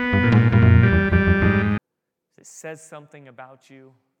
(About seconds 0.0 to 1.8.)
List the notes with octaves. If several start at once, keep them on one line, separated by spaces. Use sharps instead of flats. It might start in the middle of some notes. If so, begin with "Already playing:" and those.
Already playing: B3
G2
A#2
G#2
G2 A#2
F#2
F2
G3
E2
F2 G3
F2
F2 G#2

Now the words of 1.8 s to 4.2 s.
that says something about you.